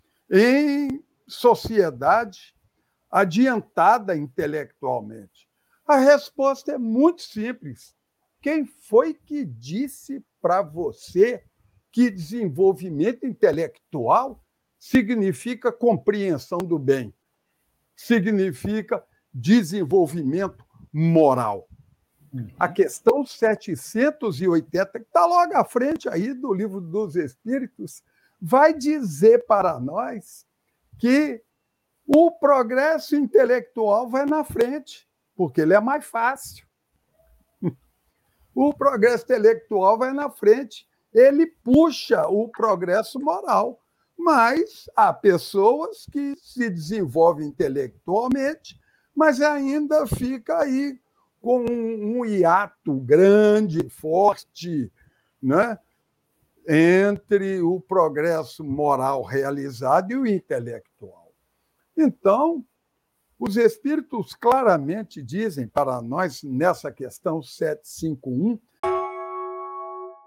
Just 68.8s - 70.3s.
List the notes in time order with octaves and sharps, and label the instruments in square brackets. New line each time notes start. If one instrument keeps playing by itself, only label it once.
[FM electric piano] F#4 E5 G#5 C#6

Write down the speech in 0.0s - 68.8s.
Em sociedade adiantada intelectualmente. A resposta é muito simples. Quem foi que disse para você que desenvolvimento intelectual significa compreensão do bem? Significa desenvolvimento moral. A questão 780, que está logo à frente aí do livro dos Espíritos, vai dizer para nós que o progresso intelectual vai na frente, porque ele é mais fácil. O progresso intelectual vai na frente, ele puxa o progresso moral. Mas há pessoas que se desenvolvem intelectualmente, mas ainda fica aí com um hiato grande, forte, né? Entre o progresso moral realizado e o intelectual. Então, os espíritos claramente dizem para nós, nessa questão 751,